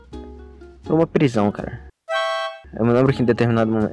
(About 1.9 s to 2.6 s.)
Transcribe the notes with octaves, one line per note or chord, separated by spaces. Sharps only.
E5 G5 C#6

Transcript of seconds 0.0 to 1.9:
Foi uma prisão, cara.